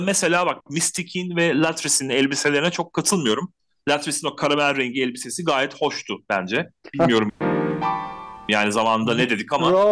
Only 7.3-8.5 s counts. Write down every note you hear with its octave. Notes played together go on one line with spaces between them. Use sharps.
D#3 F3 G3 A#3 D4
G5 A5 B5 C#6 D6